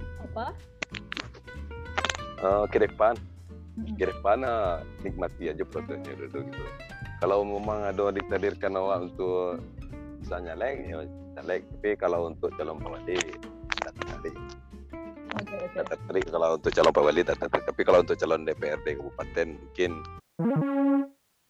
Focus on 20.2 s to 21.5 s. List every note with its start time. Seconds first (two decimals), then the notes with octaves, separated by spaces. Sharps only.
20.39 E3
20.45 A#3
20.50 C#4
20.56 D#3
20.61 C#4